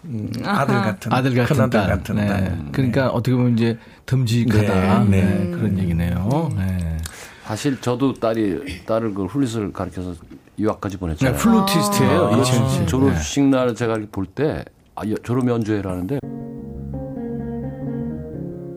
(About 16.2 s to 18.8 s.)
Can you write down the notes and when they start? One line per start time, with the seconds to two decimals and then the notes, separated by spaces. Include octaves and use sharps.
16.23 C#3 A#3
16.41 C#3
16.58 C#2
16.75 C#2
16.93 C#3 C4
17.11 C#3
17.16 A#3
17.28 C#2
17.40 A#3
17.47 C#2
17.63 C#3 C4
17.81 C#3
17.87 A#3
18.00 D#2
18.11 D#3
18.17 D#2
18.34 C#3 F3
18.52 C#3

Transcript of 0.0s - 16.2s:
음, 아들 같은. 아들 같은 큰아들 딸. 같은 네. 딸. 그러니까 어떻게 보면 이제 듬직하다. 네, 네, 네. 그런 얘기네요. 네. 사실 저도 딸이 딸을 그 훌릿을 가르쳐서 유학까지 네, 보냈잖아요. 플루티스트예요. 아, 이채연 씨. 졸업식 날 제가 이렇게 볼때 아, 여- 졸업 연주회를 하는데